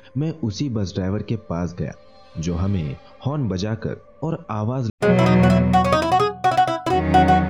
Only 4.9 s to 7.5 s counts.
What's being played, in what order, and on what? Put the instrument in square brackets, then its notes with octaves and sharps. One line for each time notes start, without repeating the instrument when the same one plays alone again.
[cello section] E2 B2 F#3 [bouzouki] G#3
[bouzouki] E4
D#4
F#4
E4
F#4
C#4
D#4
E4
F#4
G#4
F#4
E4
F#4
E4
E4
[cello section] E2 D#3 F#3 C#4 [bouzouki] F#4
[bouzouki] F#4
F#4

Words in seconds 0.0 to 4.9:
मैं उसी बस ड्राइवर के पास गया, जो हमें हॉर्न बजाकर और आवाज़